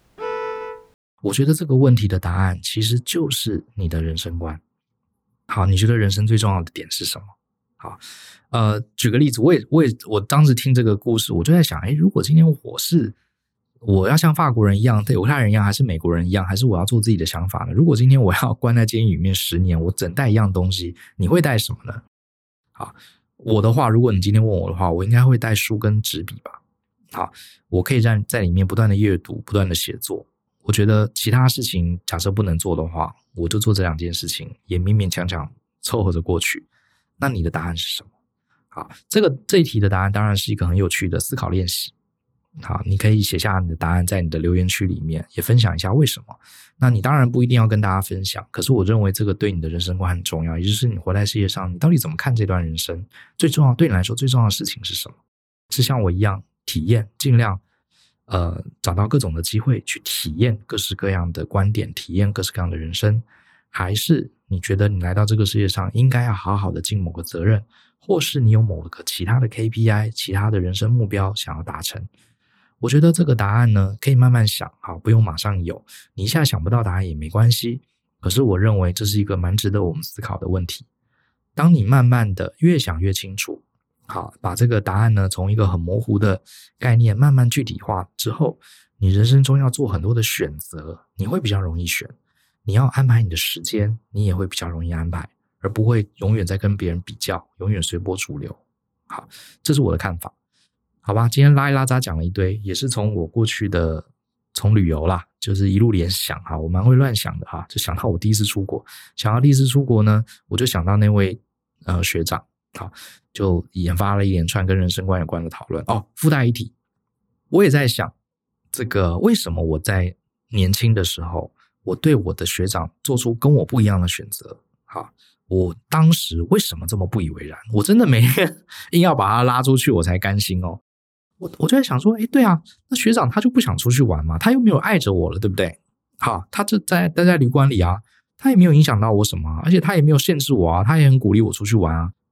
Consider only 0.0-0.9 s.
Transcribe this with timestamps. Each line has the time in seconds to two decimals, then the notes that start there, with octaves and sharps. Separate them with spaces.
0.18 A4 B4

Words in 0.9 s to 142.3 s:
我觉得这个问题的答案其实就是你的人生观。好，你觉得人生最重要的点是什么？好，呃，举个例子，我也，我也，我当时听这个故事，我就在想，哎，如果今天我是。我要像法国人一样，对犹太人一样，还是美国人一样，还是我要做自己的想法呢？如果今天我要关在监狱里面十年，我整带一样东西，你会带什么呢？好，我的话，如果你今天问我的话，我应该会带书跟纸笔吧。好，我可以在在里面不断的阅读，不断的写作。我觉得其他事情假设不能做的话，我就做这两件事情，也勉勉强强凑合着过去。那你的答案是什么？好，这个这一题的答案当然是一个很有趣的思考练习。好，你可以写下你的答案在你的留言区里面，也分享一下为什么。那你当然不一定要跟大家分享，可是我认为这个对你的人生观很重要，也就是你活在世界上，你到底怎么看这段人生？最重要对你来说最重要的事情是什么？是像我一样体验，尽量呃找到各种的机会去体验各式各样的观点，体验各式各样的人生，还是你觉得你来到这个世界上应该要好好的尽某个责任，或是你有某个其他的 KPI、其他的人生目标想要达成？我觉得这个答案呢，可以慢慢想，好，不用马上有。你一下想不到答案也没关系。可是我认为这是一个蛮值得我们思考的问题。当你慢慢的越想越清楚，好，把这个答案呢，从一个很模糊的概念慢慢具体化之后，你人生中要做很多的选择，你会比较容易选。你要安排你的时间，你也会比较容易安排，而不会永远在跟别人比较，永远随波逐流。好，这是我的看法。好吧，今天拉一拉杂讲了一堆，也是从我过去的从旅游啦，就是一路联想哈，我蛮会乱想的哈，就想到我第一次出国，想到第一次出国呢，我就想到那位呃学长，好，就研发了一连串跟人生观有关的讨论。哦，附带一提，我也在想，这个为什么我在年轻的时候，我对我的学长做出跟我不一样的选择？好。我当时为什么这么不以为然？我真的每天硬要把他拉出去，我才甘心哦。我我就在想说，诶，对啊，那学长他就不想出去玩嘛，他又没有碍着我了，对不对？好，他就在待在旅馆里啊，他也没有影响到我什么，而且他也没有限制我啊，他也很鼓励我出去玩啊，